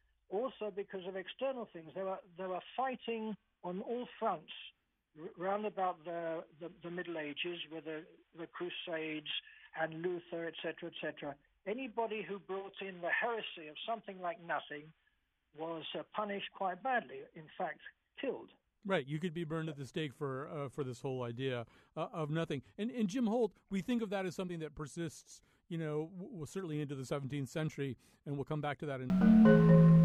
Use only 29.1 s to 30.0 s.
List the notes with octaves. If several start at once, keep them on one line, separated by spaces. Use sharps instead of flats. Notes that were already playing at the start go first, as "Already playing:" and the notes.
Already playing: F#3
A3
E3 G#4
E3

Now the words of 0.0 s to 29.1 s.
Also because of external things, they were they were fighting on all fronts round about the, the, the Middle Ages with the, the Crusades and Luther, etc., etc anybody who brought in the heresy of something like nothing was uh, punished quite badly, in fact, killed. Right, you could be burned at the stake for uh, for this whole idea uh, of nothing. And and Jim Holt, we think of that as something that persists you know, w- certainly into the 17th century, and we'll come back to that in